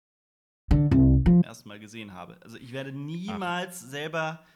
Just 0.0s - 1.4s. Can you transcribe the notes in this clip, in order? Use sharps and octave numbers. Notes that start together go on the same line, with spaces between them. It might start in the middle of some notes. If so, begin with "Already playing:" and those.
D3
C2
F3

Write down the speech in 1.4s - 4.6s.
ersten Mal gesehen habe. Also ich werde niemals selber